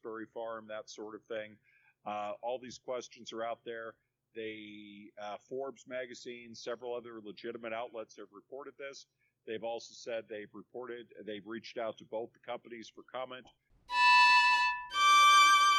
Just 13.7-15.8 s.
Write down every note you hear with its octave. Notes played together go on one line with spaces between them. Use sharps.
A5 B5
D6 G6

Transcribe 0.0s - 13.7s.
Berry Farm, that sort of thing. Uh, all these questions are out there. They, uh, Forbes magazine, several other legitimate outlets have reported this. They've also said they've reported, they've reached out to both the companies for comment.